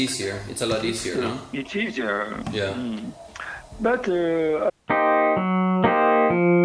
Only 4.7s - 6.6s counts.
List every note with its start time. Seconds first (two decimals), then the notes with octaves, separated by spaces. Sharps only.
4.90 A#3 D#4 G4 C5
5.37 F#3
5.84 A#3 D#4 G4 C5
6.30 F3